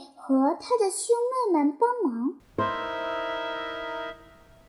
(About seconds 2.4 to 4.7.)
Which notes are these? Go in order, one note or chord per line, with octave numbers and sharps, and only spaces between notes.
D#4 E4 A#4 C5 E5